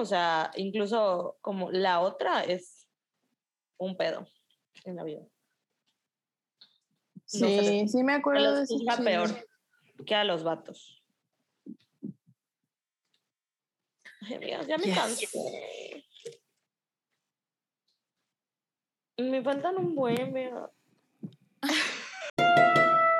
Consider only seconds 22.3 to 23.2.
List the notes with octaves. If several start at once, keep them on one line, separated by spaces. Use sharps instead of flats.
F5
E5
E5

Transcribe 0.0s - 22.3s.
O sea, incluso como la otra es un pedo en la vida. Sí, No sí me acuerdo de juzga chisme. peor que a los vatos. Ay, amigas, ya me Yes. cansé. Me faltan un buen, mira.